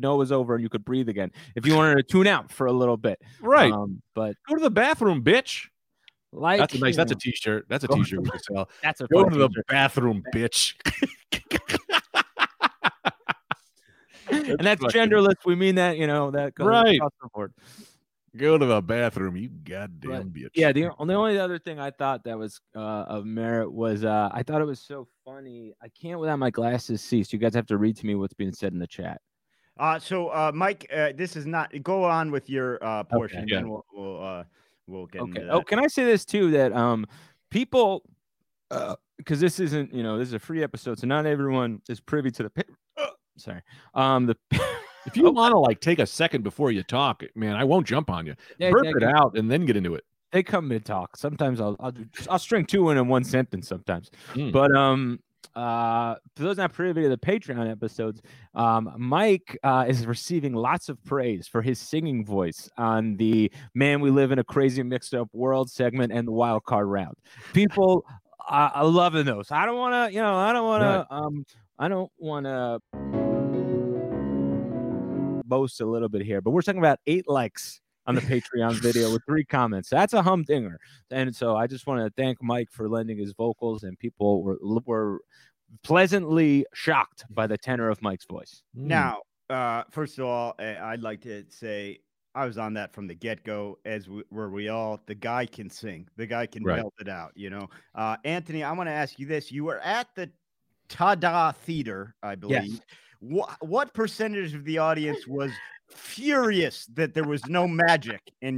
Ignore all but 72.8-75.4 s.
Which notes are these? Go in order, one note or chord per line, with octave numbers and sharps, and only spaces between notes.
C#2
B2 G#3 C#4 E4
C#3
F#3 B3 F#4
B2
B3 E4
C#2
C#3 F#3
B2
B3 E4
F#2
C#3 F#3 E4